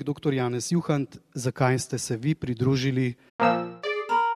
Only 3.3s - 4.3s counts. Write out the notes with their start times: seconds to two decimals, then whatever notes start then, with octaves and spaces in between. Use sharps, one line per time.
3.40 A#2 F3 E6
3.83 G#4 D5
4.09 A#4 B5